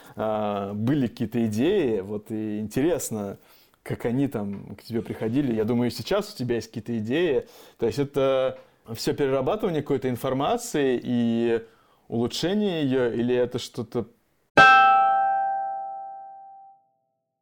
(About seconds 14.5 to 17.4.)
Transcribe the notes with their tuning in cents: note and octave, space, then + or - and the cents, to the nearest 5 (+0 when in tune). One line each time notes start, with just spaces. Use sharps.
E5 +0 G5 +0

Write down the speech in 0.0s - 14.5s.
э, были какие-то идеи, вот и интересно, как они там к тебе приходили. Я думаю, сейчас у тебя есть какие-то идеи. То есть это все перерабатывание какой-то информации и улучшение ее, или это что-то